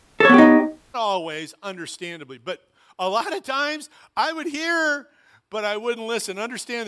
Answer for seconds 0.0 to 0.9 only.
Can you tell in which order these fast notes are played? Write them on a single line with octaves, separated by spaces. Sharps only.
A4 C#5 B3 G4 D#4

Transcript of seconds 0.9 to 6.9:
always, understandably, but a lot of times I would hear, but I wouldn't listen. Understand